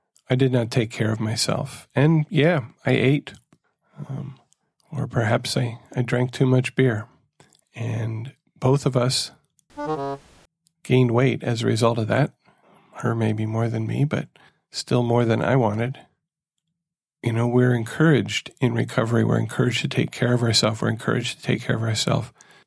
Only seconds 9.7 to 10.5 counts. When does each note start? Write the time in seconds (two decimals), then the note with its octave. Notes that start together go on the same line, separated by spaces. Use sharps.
9.78 D4
9.86 D#3
9.95 C#3